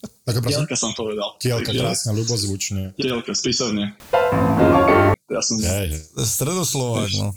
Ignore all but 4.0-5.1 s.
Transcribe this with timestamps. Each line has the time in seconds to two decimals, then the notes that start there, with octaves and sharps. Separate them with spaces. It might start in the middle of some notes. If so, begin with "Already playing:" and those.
4.13 B4 C5 E5 F5 A5 B5
4.32 A1 F2
4.57 F#1 D#2 C#3 D#4 F4
4.72 C#5 F5 A5 C#6 D6
4.88 G2 F4 G4 A4 D#5 C#7